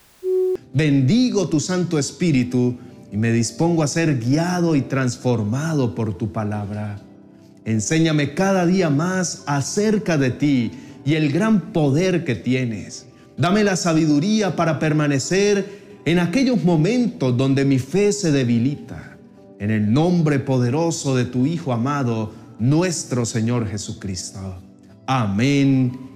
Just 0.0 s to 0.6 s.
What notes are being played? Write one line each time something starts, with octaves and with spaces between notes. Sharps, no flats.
F#4